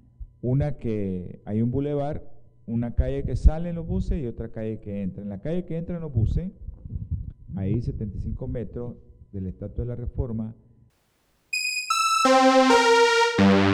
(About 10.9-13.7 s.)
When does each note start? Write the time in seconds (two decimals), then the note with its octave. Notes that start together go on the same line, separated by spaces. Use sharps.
11.53 D#7
11.90 E6
12.25 C4
12.70 A#4
13.38 G2